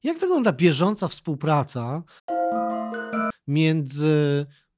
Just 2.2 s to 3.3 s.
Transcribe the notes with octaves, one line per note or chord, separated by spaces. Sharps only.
E4 C5 F5
A3 D#6
E5 C6
A#4 F#6
A3 D#5 E5 E6 F6 D7